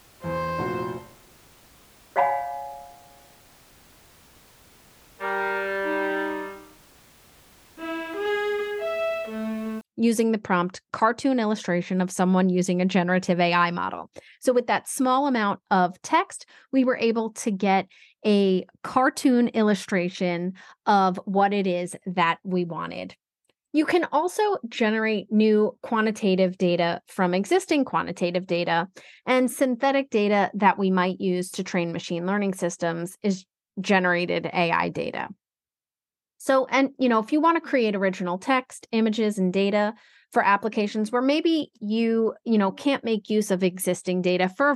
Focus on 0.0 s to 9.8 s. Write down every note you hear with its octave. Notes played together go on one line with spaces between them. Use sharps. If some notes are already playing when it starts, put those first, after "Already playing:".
E2 C5
F1 A#2 F#4
C#5 D5 F5 F#5 G#5 B5
G3 A#4
D#4
E4
G#4
E5
A3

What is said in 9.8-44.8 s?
using the prompt cartoon illustration of someone using a generative AI model. So, with that small amount of text, we were able to get a cartoon illustration of what it is that we wanted. You can also generate new quantitative data from existing quantitative data, and synthetic data that we might use to train machine learning systems is generated AI data. So, and you know, if you want to create original text, images, and data for applications where maybe you, you know, can't make use of existing data for a